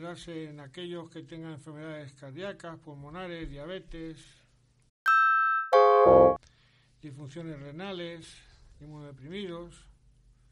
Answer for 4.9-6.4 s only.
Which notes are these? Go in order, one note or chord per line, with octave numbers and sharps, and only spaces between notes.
E6 G6
G#4 C5 F5 G#5 C#6
C2 F2